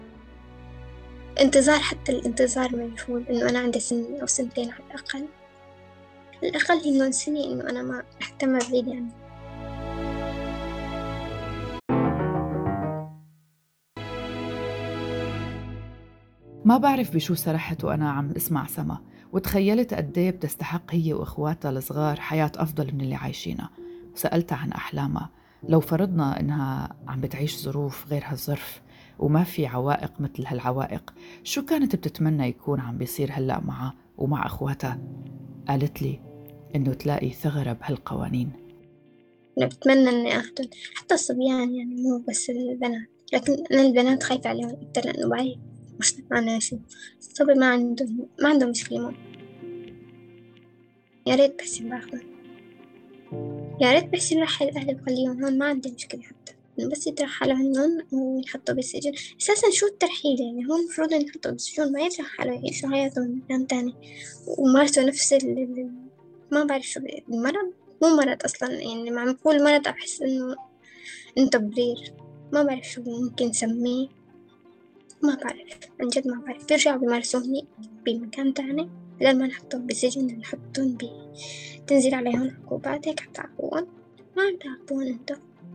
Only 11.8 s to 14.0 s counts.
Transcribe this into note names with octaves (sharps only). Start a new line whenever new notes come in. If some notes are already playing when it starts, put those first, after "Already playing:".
C3 E3 A3 C4
D#2
D#3 F#3
D#2
D#3 F#3
G2
D#3 D#4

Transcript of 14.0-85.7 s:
ما بعرف بشو سرحت وأنا عم أسمع سما. وتخيلت قد إيه بتستحق هي وإخواتها الصغار حياة أفضل من اللي عايشينها. وسألتها عن أحلامها. لو فرضنا إنها عم بتعيش ظروف غير هالظرف وما في عوائق مثل هالعوائق شو كانت بتتمنى يكون عم بيصير هلأ معها ومع أخواتها؟ قالت لي إنه تلاقي ثغرة بهالقوانين. أنا بتمنى إني أخدم حتى الصبيان يعني مو بس البنات لكن أنا البنات خايفة عليهم أكتر لأنه بعيد. مجتمعنا شو الصبي ما عندهم ما عندهم مشكلة يا ريت بس باخذ يا ريت بس يرحل أهلي وخليهم هون ما عندي مشكلة حتى. بس يترحلوا عنهم ويحطوا بالسجن. أساسا شو الترحيل يعني؟ هو المفروض يحطوا بالسجون ما يترحلوا يعيشوا حياتهم مكان تاني. ومارسوا نفس ما بعرف شو المرض مو مرض أصلا. يعني مع بقول مرض؟ أحس إنه إنه تبرير. ما بعرف شو ممكن نسميه. ما بعرف عن جد ما بعرف. بيرجعوا بيمارسوني بمكان تاني بدل ما نحطهم بسجن نحطهم ب تنزل عليهم عقوبات هيك حتعاقبون ما عم تعاقبون انتو؟